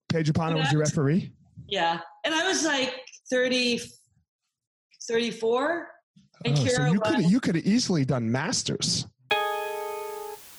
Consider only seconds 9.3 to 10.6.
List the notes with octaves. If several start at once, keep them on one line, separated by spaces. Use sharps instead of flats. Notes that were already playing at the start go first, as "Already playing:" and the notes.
G#4 A4 D#5 G#5